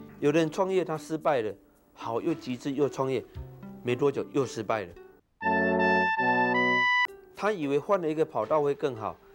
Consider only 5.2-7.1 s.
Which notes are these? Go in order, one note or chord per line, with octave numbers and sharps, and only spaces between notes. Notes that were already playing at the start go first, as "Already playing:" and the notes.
F#2 F#3 A3 C#4 A5
A5
B2 F#3 B3 A5
B5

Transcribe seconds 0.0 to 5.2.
有的人创业他失败了，好又急智又创业，没多久又失败了。